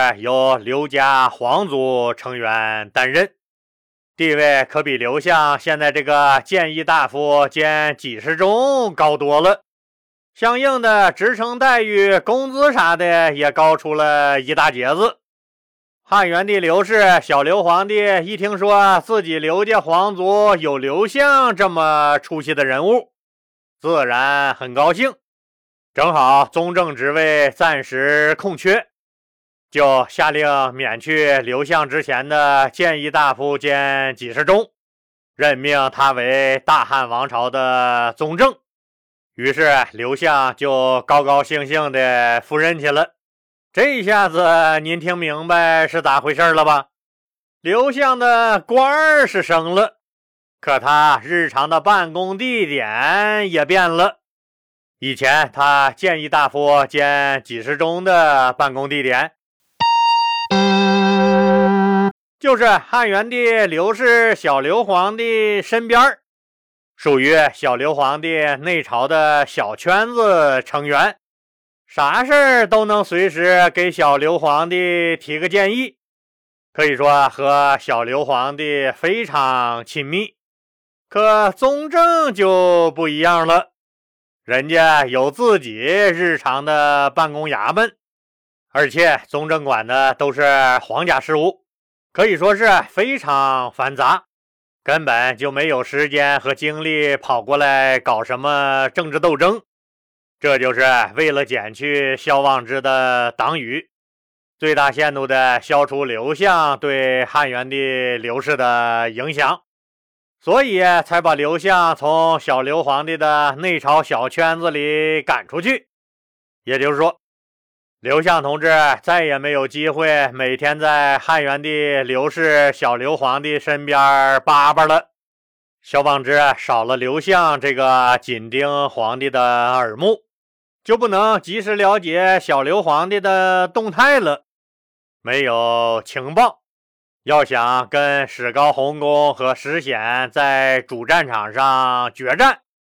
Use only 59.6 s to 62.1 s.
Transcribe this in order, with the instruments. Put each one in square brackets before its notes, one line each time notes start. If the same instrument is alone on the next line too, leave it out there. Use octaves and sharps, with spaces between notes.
[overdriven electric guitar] A#5
[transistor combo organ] G3 [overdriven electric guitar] C5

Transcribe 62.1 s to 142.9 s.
就是汉元帝刘氏小刘皇帝身边属于小刘皇帝内朝的小圈子成员。啥事儿都能随时给小刘皇帝提个建议，可以说和小刘皇帝非常亲密。可宗正就不一样了，人家有自己日常的办公衙门，而且宗正管的都是皇家事务，可以说是非常繁杂，根本就没有时间和精力跑过来搞什么政治斗争。这就是为了减去萧望之的党羽，最大限度的消除刘向对汉元帝刘氏的影响，所以才把刘向从小刘皇帝的内朝小圈子里赶出去。也就是说，刘向同志再也没有机会每天在汉元帝刘氏小刘皇帝身边叭叭了。萧望之少了刘向这个紧盯皇帝的耳目。就不能及时了解小刘皇帝的动态了。没有情报，要想跟史高洪公和石显在主战场上决战，